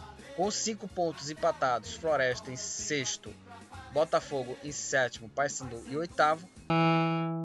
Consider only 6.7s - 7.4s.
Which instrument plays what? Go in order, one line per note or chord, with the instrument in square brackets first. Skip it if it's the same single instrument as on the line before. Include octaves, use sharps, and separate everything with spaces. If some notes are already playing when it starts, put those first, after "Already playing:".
Already playing: [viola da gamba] E3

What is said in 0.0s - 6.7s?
Com 5 pontos empatados, Floresta em sexto, Botafogo em sétimo, Paysandu em oitavo.